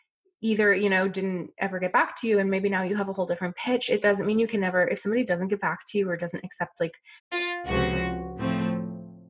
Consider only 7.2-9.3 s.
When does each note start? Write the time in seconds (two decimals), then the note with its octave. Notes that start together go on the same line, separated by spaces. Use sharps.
7.32 F4
7.68 C#2 C3 F3 F#4
8.37 A2 F3 A3 C4